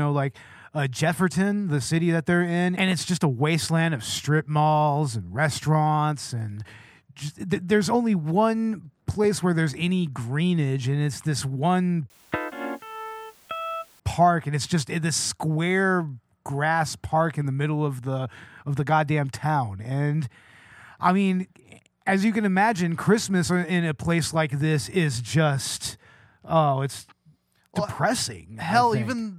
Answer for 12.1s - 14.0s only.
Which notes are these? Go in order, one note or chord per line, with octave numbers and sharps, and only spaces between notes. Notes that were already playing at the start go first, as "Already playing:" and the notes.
D#4 F4 A4 B4
A#3 C#4 D4 F4 F#4
A4
E5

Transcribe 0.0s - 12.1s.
know, like. Uh, Jefferton, the city that they're in, and it's just a wasteland of strip malls and restaurants, and just, th- there's only one place where there's any greenage, and it's this one